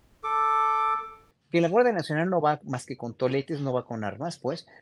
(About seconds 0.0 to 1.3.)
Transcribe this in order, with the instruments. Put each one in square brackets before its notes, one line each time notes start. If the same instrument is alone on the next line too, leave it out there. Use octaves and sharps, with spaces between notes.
[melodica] A4 D6